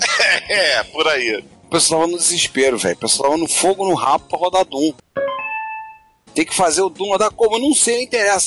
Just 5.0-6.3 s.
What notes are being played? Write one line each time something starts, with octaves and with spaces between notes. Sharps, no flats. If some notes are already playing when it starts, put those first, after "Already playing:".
C#5
C6
A5